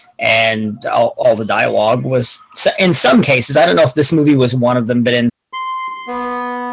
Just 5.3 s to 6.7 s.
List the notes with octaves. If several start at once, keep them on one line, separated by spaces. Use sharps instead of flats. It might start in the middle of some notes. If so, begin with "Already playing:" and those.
C6
B3